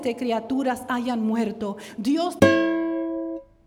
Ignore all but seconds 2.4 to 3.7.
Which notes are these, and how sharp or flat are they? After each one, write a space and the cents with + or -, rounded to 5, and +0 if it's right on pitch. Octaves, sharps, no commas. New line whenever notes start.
E4 +0 C#5 -45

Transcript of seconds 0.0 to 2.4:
de criaturas hayan muerto, Dios